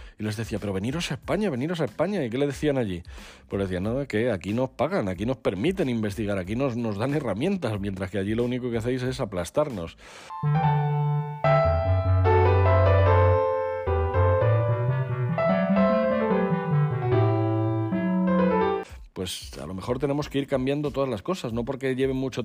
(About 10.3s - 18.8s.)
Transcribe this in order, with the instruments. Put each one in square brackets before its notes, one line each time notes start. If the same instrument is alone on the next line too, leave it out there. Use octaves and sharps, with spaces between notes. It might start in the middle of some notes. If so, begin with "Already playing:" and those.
Already playing: [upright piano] A5 C6
[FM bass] D3
[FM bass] E3 [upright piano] G5
[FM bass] D3 [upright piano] F#5 A5
[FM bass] D3 [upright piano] E5 G5
[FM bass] E2
F#2
F#2
[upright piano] F#4 A4
G4 B4
C5 E5
B4 D5
D5
A4 C5
[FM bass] E2 [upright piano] G4 B4
[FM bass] F#2 [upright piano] A4 C5
[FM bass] A2 [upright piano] B4 D5
[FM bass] B2
C3
B2
E3
[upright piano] E5
[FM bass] F#3 [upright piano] D5 F#5
[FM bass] G3
[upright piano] C5 E5
[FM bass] A3
[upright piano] C5
[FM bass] A3 [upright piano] D5
[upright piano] A4 C5
[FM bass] F#3 [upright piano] G4 B4
[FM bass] E3
D3
B2
[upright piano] F#4
[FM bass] A2 [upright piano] E4 G4
[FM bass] F#3 [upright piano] E4
[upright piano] C5
B4
A4
G4